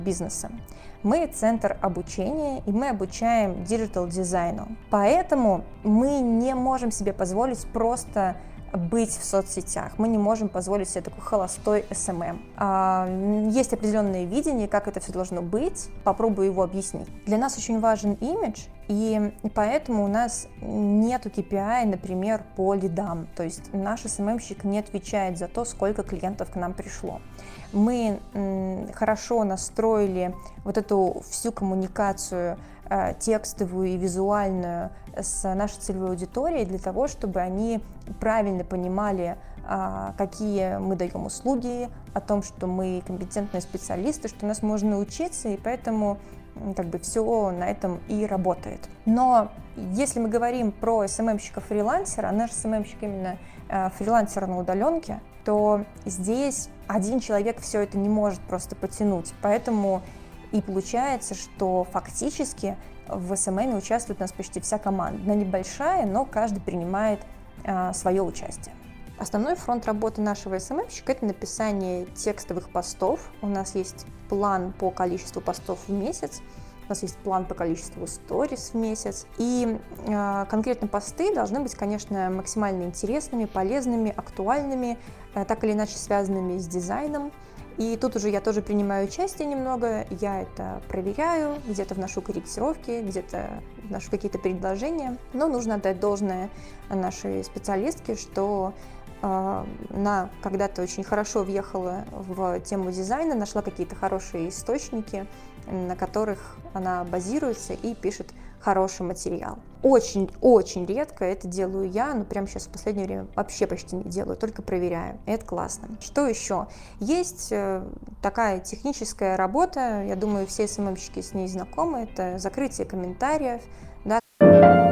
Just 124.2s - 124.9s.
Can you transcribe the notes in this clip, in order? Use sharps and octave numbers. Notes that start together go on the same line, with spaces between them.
G#1 F#2 F3 G#3 D5
F5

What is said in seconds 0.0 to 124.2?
бизнеса. Мы центр обучения, и мы обучаем digital дизайну. Поэтому мы не можем себе позволить просто быть в соцсетях. Мы не можем позволить себе такой холостой SMM. А, есть определенное видение, как это все должно быть. Попробую его объяснить. Для нас очень важен имидж, и поэтому у нас нету KPI, например, по лидам. То есть наш SMM щик не отвечает за то, сколько клиентов к нам пришло. Мы хорошо настроили вот эту всю коммуникацию текстовую и визуальную с нашей целевой аудиторией для того, чтобы они правильно понимали, а, какие мы даем услуги, о том, что мы компетентные специалисты, что нас можно учиться, и поэтому как бы все на этом и работает. Но если мы говорим про СММщика-фрилансера, а наш СММщик именно э, фрилансер на удаленке, то здесь один человек все это не может просто потянуть. Поэтому и получается, что фактически в SMM участвует у нас почти вся команда. Она небольшая, но каждый принимает а, свое участие. Основной фронт работы нашего SMM щика– это написание текстовых постов. У нас есть план по количеству постов в месяц, у нас есть план по количеству сторис в месяц. И э, конкретно посты должны быть, конечно, максимально интересными, полезными, актуальными, э, так или иначе связанными с дизайном. И тут уже я тоже принимаю участие немного, я это проверяю, где-то вношу корректировки, где-то вношу какие-то предложения. Но нужно отдать должное нашей специалистке, что э, она когда-то очень хорошо въехала в тему дизайна, нашла какие-то хорошие источники, на которых она базируется и пишет хороший материал. Очень-очень редко это делаю я, но прямо сейчас в последнее время вообще почти не делаю, только проверяю. И это классно. Что еще? Есть э, такая техническая работа, я думаю, все СММщики с ней знакомы, это закрытие комментариев, да,